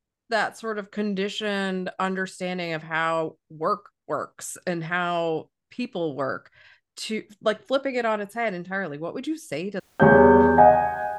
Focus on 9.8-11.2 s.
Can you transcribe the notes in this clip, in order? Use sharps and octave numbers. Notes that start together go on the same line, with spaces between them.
E2 G3 C#5 G6
D#5 F#5 G#5